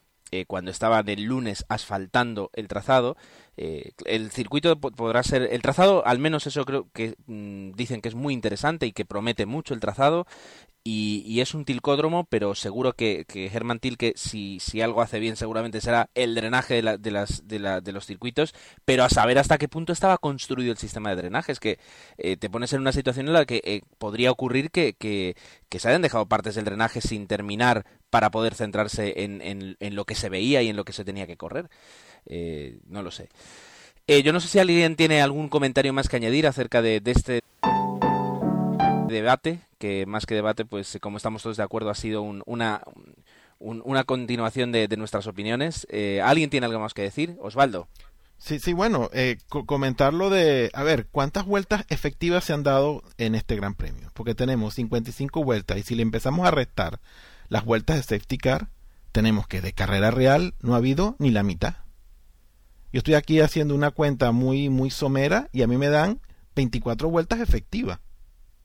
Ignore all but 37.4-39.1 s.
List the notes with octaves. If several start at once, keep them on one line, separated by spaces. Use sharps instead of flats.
C#3 G3 B3 A5
C#3 G3 B3 A5
D3 F#3 A3
D3 F#3 A3 G5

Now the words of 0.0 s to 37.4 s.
eh, cuando estaban el lunes asfaltando el trazado, eh, el circuito podrá ser, el trazado, al menos eso creo que mm, dicen que es muy interesante y que promete mucho el trazado, y, es un tilcódromo, pero seguro que, que Herman Tilke, si, si algo hace bien, seguramente será el drenaje de, de, las, de, la, de los circuitos, pero a saber hasta qué punto estaba construido el sistema de drenaje. Es que eh, te pones en una situación en la que eh, podría ocurrir que, que, que, se hayan dejado partes del drenaje sin terminar para poder centrarse en, en, en lo que se veía y en lo que se tenía que correr. Eh, no lo sé. Eh, yo no sé si alguien tiene algún comentario más que añadir acerca de, este